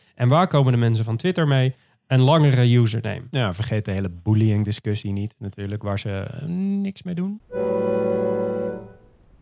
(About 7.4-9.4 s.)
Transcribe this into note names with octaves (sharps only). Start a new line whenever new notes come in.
A2 F#3 G3 B4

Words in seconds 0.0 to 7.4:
En waar komen de mensen van Twitter mee? Een langere username. Ja, vergeet de hele bullying discussie niet natuurlijk, waar ze eh, niks mee doen.